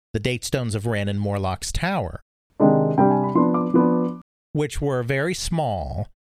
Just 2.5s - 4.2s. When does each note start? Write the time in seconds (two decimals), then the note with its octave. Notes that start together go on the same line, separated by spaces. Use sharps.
2.60 C3 D#3 G#3 D4
2.98 C3 G3 D4 G5
3.11 G#5
3.23 B5
3.35 F3 B3 D4 C6
3.54 D6
3.74 F3 B3 D4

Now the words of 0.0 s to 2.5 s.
The Date Stones of Ryn and Morloc's Tower,